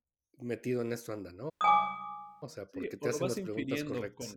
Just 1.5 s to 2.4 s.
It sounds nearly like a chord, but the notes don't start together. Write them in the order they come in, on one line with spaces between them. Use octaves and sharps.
D#6 G#5 D6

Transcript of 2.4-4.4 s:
O sea, porque te hacen las preguntas correctas.